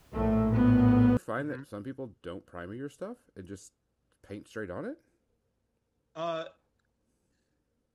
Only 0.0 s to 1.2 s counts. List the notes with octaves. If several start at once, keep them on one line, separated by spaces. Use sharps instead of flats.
A#1 A2 A3
B3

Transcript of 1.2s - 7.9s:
find Mhm. that some people don't primer your stuff and just paint straight on it? Uh.